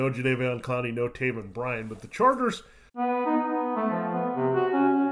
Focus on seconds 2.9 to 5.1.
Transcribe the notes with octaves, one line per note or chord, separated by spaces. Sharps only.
B3
D#4
B3
A3
F3
B3
C3
F#4
C#4
C#4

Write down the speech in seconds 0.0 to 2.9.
No Jadeveon Clowney, no Taven Bryan, but the Chargers.